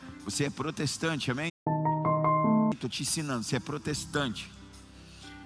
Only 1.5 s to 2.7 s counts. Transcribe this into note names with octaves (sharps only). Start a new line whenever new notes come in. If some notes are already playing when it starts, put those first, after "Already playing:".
D#3 A5
A#5
D#3 C6
C6
A3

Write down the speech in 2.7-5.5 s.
Estou te ensinando, você é protestante.